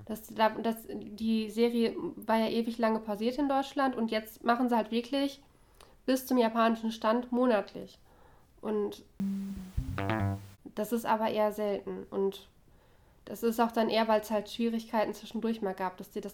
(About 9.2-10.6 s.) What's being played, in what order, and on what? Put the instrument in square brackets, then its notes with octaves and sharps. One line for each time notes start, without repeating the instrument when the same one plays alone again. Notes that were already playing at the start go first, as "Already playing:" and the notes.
Already playing: [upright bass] G3
F#3
C3
F#2
G2
A2
G2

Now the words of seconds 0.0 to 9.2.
Das, da- das, die Serie war ja ewig lange pausiert in Deutschland und jetzt machen sie halt wirklich bis zum japanischen Stand monatlich. Und